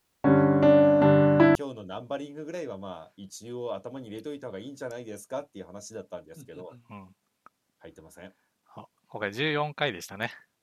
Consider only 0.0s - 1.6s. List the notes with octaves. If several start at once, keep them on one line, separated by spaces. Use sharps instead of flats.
G2 D3 C#4
D4
G2 D3 D4
E4